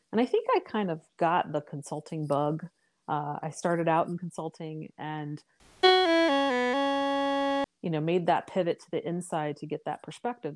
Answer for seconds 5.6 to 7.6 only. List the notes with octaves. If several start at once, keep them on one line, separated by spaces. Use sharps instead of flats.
F#4
E4
C#4
B3
C#4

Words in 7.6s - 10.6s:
you know made that pivot to the inside to get that perspective.